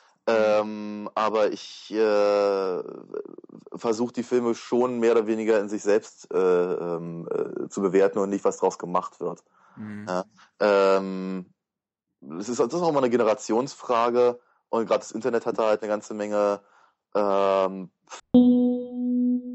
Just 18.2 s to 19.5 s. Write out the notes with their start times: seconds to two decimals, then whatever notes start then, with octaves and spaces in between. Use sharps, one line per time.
18.34 B3